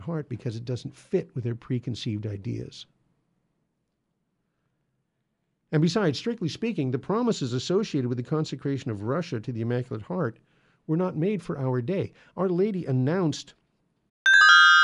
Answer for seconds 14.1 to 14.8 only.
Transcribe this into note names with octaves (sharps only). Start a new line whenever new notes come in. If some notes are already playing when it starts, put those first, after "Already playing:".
G6
G#6
D#6
F6